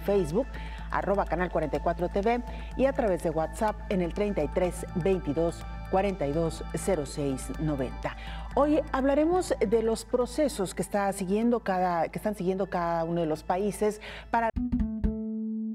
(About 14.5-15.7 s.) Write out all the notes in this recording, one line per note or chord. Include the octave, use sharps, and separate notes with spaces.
B3
B3
A3
A3